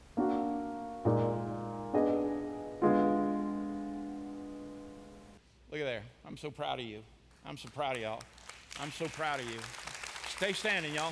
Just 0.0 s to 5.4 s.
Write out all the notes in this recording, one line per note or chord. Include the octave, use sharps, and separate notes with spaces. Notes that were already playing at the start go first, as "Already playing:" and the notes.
A#3 D4 F#4
A#2 G#3 D#4 A#4 D5
B3 D4 G#4 D#5
D3 G#3 B3 F4